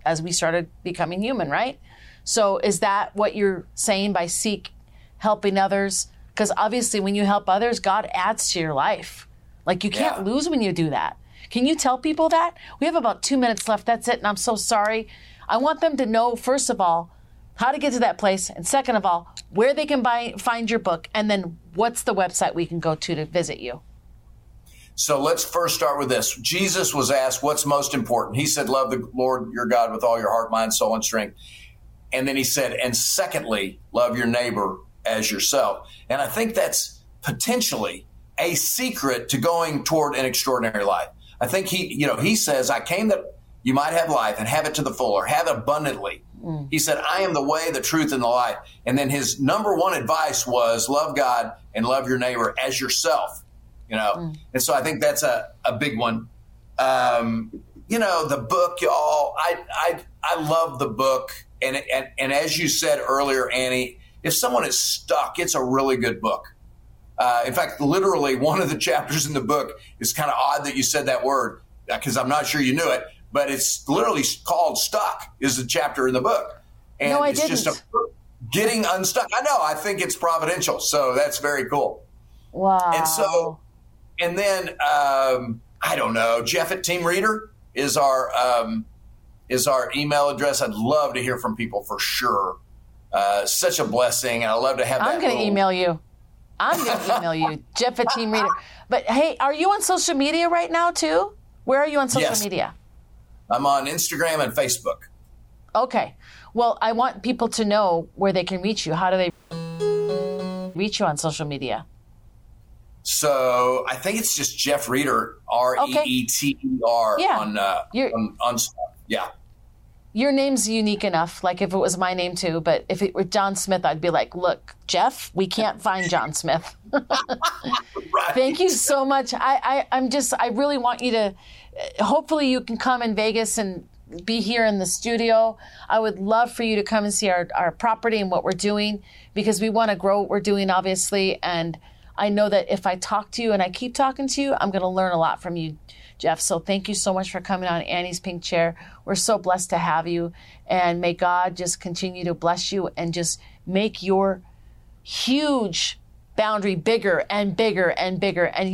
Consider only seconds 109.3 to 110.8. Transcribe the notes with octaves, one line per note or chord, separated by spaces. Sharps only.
E3
G#4
F#3
F#3